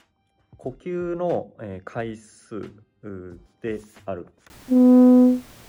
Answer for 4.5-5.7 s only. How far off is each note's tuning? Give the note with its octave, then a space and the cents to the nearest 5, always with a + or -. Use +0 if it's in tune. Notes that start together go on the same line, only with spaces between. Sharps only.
B3 +25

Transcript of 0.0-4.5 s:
呼吸の、回数である